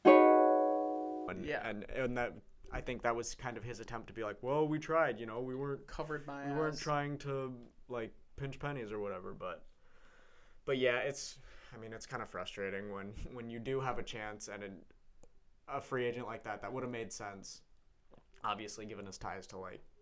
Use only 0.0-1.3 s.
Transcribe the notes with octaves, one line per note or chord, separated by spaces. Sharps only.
D#4 F#4 G#4 B4 C#5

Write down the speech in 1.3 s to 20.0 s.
And Yeah. and and that I think that was kind of his attempt to be like, well, we tried, you know, we weren't covered my we weren't trying to like pinch pennies or whatever, but but yeah, it's I mean, it's kind of frustrating when when you do have a chance and an, a free agent like that that would have made sense. Obviously, given his ties to like